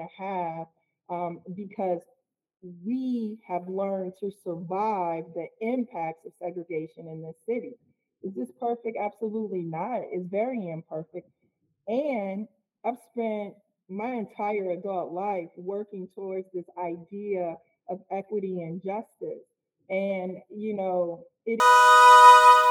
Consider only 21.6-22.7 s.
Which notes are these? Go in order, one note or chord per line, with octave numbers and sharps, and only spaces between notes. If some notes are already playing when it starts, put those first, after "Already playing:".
Already playing: B4 D#5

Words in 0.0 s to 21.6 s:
to have um, because we have learned to survive the impacts of segregation in this city. Is this perfect? Absolutely not. It's very imperfect. And I've spent my entire adult life working towards this idea of equity and justice. And, you know, it